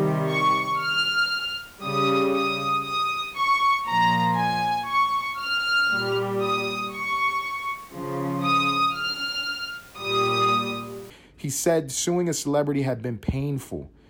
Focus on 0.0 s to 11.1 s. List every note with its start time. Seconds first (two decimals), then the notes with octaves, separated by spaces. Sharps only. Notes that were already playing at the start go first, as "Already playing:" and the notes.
Already playing: C3 D#3 G3
0.30 C#6
0.81 F6
1.83 C#3 G3 D#6
2.34 D#6
2.85 D#6
3.36 C#6
3.88 A#2 F3 A#5
4.37 G#5
4.89 C#6
5.40 F6
5.90 A#2 G3
6.42 D#6
6.93 C#6
7.94 C#3 F3
8.45 D#6
8.96 F6
9.98 A#2 G3 D#6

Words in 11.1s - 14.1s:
he said suing a celebrity had been painful,